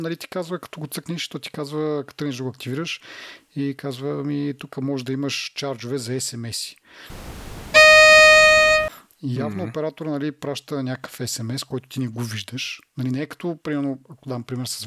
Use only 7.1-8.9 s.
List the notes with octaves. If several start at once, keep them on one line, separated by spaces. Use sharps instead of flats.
D#5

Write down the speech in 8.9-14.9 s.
И явно mm-hmm. оператор нали, праща някакъв SMS, който ти не го виждаш. Нали, не е като, примерно, ако дам пример с